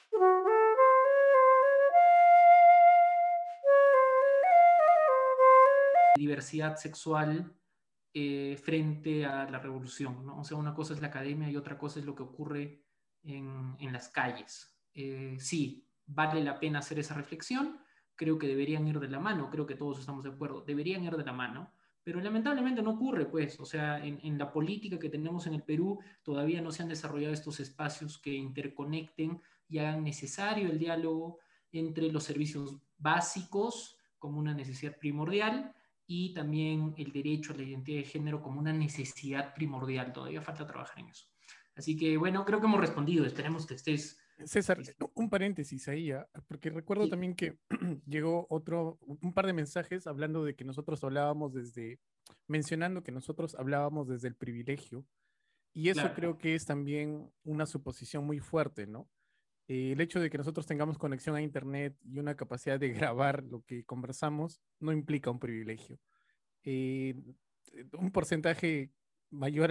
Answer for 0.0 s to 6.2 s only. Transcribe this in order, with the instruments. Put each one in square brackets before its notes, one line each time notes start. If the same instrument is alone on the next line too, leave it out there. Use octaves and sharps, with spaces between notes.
[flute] A4
F#4
F#4
A4
C5
C#5
C5
C#5
F5
C#5
C5
C#5
F#5
F5
D#5
F5
D#5
C5
C5
C#5
F5